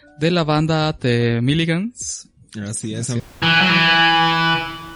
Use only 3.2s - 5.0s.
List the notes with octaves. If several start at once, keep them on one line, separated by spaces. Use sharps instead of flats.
E3
F#3
E3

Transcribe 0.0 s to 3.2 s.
de la banda de Milligans, Así es, Así es.